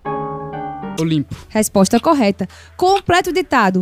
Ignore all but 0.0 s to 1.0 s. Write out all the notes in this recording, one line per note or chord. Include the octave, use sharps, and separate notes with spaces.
D2 D#3 C#4 G#4 C#5 G#5
G#5
D4 F#5 G5
G3 A#4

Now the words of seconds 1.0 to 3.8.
Olimpo. Resposta correta. Completo ditado.